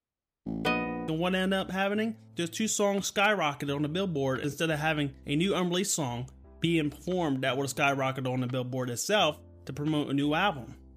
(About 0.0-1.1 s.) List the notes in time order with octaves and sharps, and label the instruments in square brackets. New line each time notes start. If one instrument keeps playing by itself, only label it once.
[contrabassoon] A1
[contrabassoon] A#1 [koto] B3 D#5
[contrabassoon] A#1